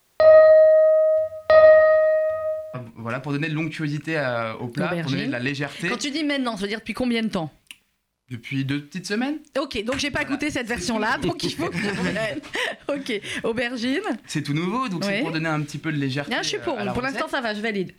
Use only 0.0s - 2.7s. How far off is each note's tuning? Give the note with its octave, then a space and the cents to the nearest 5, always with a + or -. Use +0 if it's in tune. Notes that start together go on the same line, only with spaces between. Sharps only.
D#5 +15
D#5 +10